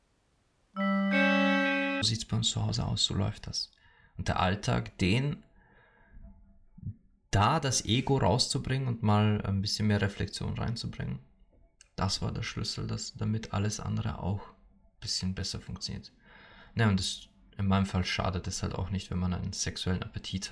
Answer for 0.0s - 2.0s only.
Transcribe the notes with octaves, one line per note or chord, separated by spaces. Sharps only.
G3 E6 B6
C#4 G6 C#7 E7
D#7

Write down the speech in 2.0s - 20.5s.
sieht's bei uns zu Hause aus, so läuft das. Und der Alltag, den da das Ego rauszubringen und mal ein bisschen mehr Reflexion reinzubringen, das war der Schlüssel, dass damit alles andere auch ein bisschen besser funktioniert. Ja, und das, in meinem Fall schadet es halt auch nicht, wenn man einen sexuellen Appetit